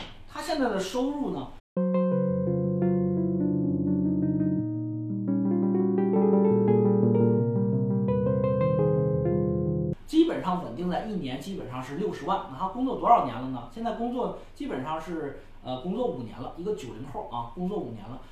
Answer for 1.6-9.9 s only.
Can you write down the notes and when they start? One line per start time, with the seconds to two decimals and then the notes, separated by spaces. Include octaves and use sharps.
1.77 F#3 C5
1.94 F#3 C5
2.12 C#3 B4
2.29 F2
2.47 C#3 F4
2.64 F#3
2.82 F#3 F4
2.99 F2
3.17 F#3 E4
3.35 F#3
3.40 D4
3.53 C#3
3.64 C#4
3.70 F2
3.87 F#3 D4
4.05 F2 D#4
4.22 C#3 D#4
4.40 F#3 D#4
4.57 A#2
4.75 A#2
4.93 A#2
5.10 G3
5.28 G3 C#4
5.45 G3
5.51 F4
5.63 G3
5.75 F#4
5.80 G3
5.98 G3 G4
6.13 G3 A4
6.22 G#4
6.33 G3
6.44 A4
6.50 A#2
6.68 A#2 G#4
6.85 G3
7.03 A#2
7.15 A#4
7.20 A#2
7.38 C3
7.55 G3
7.73 C3
7.90 G3
8.08 E2 B4
8.26 C3 C5
8.44 C3 C5
8.61 D#3 C5
8.78 D#3 G#4
8.96 C3
9.14 E2
9.25 F4
9.31 G3
9.49 E2
9.66 D#3